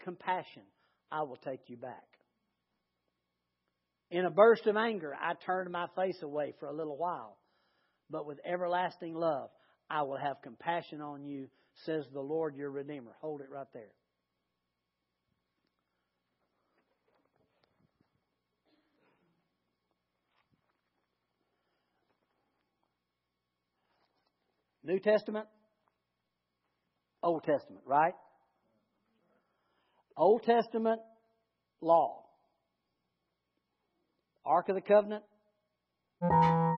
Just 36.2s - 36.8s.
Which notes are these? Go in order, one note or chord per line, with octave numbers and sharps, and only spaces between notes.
F3
E3 A#5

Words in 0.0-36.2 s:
compassion I will take you back. In a burst of anger I turned my face away for a little while, but with everlasting love I will have compassion on you, says the Lord your Redeemer. Hold it right there. New Testament, Old Testament, right? Old Testament law. Ark of the Covenant.